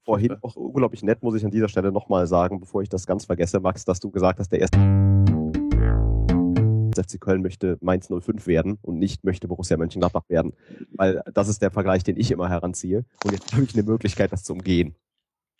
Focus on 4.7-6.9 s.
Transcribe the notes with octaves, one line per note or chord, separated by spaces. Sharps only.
G2
D#2
D4
A1
F2
A2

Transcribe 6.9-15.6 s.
FC Köln möchte Mainz 05 werden und nicht möchte Borussia Mönchengladbach werden. Weil das ist der Vergleich, den ich immer heranziehe. Und jetzt habe ich eine Möglichkeit, das zu umgehen.